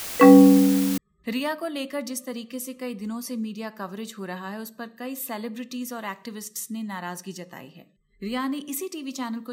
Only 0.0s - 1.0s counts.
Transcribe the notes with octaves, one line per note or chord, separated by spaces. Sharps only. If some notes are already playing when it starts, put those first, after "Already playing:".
G3 C#4 B4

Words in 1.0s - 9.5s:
रिया को लेकर जिस तरीके से कई दिनों से मीडिया कवरेज हो रहा है, उस पर कई सेलिब्रिटीज और एक्टिविस्ट्स ने नाराज़गी जताई है। रिया ने इसी टीवी चैनल को